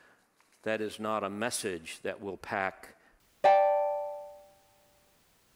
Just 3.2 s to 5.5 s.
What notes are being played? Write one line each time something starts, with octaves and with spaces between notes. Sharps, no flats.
D5 G5 A5